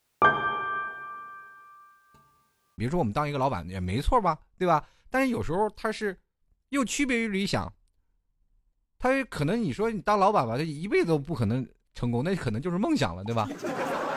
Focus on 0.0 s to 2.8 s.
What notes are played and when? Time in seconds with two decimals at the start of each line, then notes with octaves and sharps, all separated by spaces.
0.22 D6 G6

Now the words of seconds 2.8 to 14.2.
比如说，我们当一个老板也没错吧，对吧？但是有时候它是又区别于理想。他可能你说你当老板吧，他一辈子都不可能成功，那可能就是梦想了，对吧？